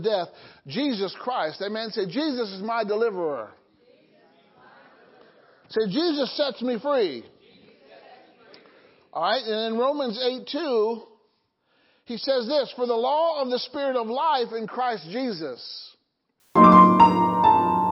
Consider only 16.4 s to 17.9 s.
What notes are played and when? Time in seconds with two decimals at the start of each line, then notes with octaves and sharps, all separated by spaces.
16.55 F#3 A#3 D#4 C6
16.64 D6
16.72 C6
17.00 A#5
17.44 A5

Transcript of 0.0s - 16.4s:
death? Jesus Christ. Amen. said, Jesus is my deliverer. Say, Jesus sets me free. All right. And in Romans 8 2, he says this, for the law of the Spirit of life in Christ Jesus